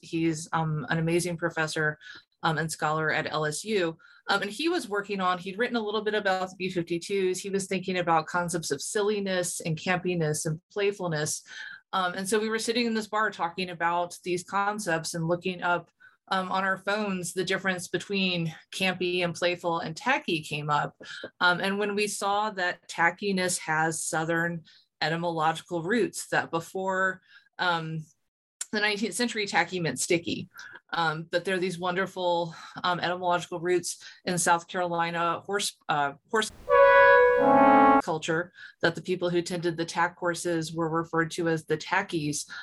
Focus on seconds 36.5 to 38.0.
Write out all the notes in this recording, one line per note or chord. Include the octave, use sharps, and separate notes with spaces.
B4 C#5
D3 A3 C4 C#4